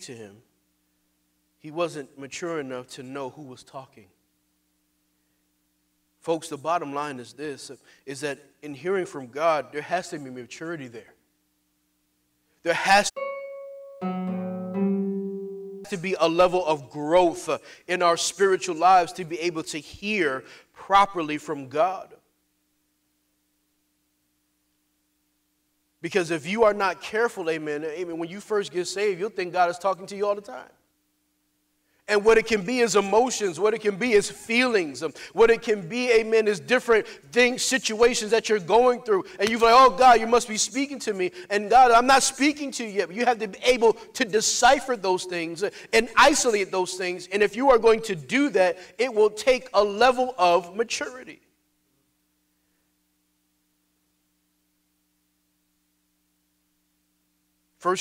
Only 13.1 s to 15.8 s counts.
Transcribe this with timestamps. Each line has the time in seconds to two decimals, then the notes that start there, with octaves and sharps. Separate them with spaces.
13.16 C#5
14.01 F#3
14.27 A2
14.74 G3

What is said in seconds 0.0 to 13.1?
to him, he wasn't mature enough to know who was talking. Folks, the bottom line is this is that in hearing from God, there has to be maturity there. There has